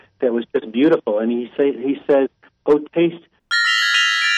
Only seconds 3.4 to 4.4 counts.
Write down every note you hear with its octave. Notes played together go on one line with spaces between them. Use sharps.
F6 A6 A#6
E6 B6 F7 G7
G#6 F#7
F6 A#6 B6 D#7 F7 G7
A6 D7